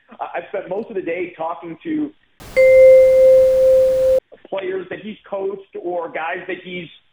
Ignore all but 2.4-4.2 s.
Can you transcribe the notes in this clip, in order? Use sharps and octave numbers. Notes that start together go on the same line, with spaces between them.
C5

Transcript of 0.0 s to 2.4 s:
Uh, I've spent most of the day talking to